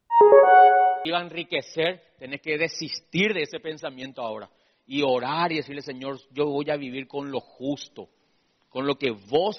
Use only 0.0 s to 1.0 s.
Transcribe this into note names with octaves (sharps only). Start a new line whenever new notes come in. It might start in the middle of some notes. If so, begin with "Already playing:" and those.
A#5
G#4
C#5
F#5